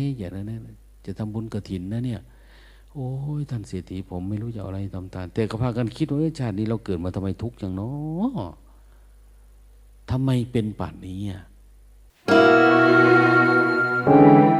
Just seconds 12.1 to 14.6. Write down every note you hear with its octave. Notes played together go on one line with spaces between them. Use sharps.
B2 A#3 E4 F#4 F6
D3 E3 G#3 C#4 G5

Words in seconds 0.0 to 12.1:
อย่างนั้นนะจะทำบุญกระถินนะเนี่ยโอ้ยท่านเศรษฐีผมไม่รู้จะออะไรทำทาน แต่ก็พากันคิดว่าชาตินี้เราเกิดมาทำไมทุกข์อย่างน้อทำไมเป็นป่านนี้อะ